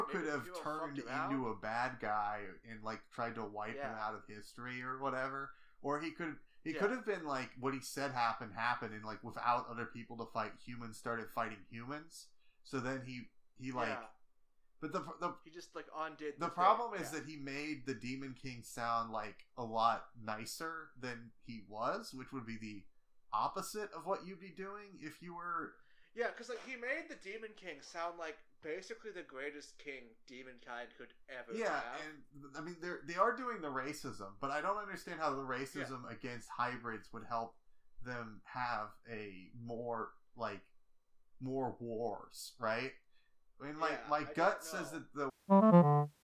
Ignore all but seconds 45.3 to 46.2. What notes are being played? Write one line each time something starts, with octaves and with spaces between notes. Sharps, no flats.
G3
A3
F3
D3